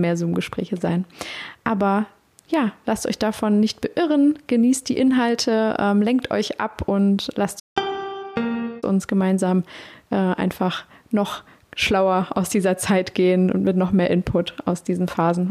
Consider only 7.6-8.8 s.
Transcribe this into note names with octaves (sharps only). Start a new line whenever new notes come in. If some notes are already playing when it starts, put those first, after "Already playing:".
G4
A#3